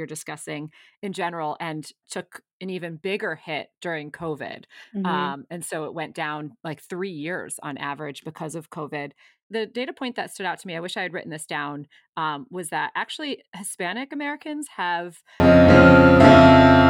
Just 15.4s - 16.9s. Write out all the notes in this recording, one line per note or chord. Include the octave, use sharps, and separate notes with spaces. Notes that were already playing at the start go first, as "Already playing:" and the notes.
Already playing: F2 C#3 F3 D#5
F2 C#3 F3
F2 C#3 F3 E5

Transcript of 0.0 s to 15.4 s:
you're discussing in general and took an even bigger hit during covid. Mm-hmm. um, and so it went down like three years on average because of covid. The data point that stood out to me i wish i had written this down um, was that actually hispanic americans have